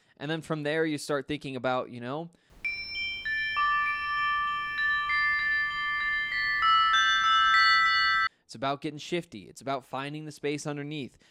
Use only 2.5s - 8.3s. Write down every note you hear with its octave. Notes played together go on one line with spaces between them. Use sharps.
D7
G7
A6
D6
D7
G7
G7
A6
C7
A6
G7
A6
B6
E6
G6
E6
B6
E6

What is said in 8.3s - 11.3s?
It's about getting shifty. It's about finding the space underneath.